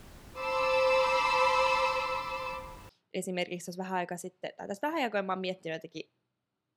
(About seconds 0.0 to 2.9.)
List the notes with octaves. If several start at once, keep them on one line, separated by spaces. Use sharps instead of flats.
C5 A5 B5 C6 D6 E6